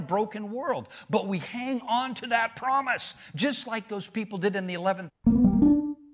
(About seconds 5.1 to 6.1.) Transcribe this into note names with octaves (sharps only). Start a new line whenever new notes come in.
A#3
B3
G3
A#3
D4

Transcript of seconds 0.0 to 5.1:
broken world, but we hang on to that promise, just like those people did in the 11th